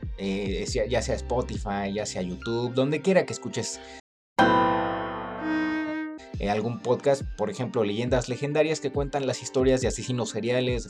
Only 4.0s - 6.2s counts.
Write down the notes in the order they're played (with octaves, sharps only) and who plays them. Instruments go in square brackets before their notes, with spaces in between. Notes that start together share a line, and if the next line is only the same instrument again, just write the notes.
[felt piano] B1 A2 [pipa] A3 C4 G5 [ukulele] B4 B5
[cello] D#4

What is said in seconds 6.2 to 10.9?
eh, algún podcast, por ejemplo, leyendas legendarias que cuentan las historias de asesinos seriales, de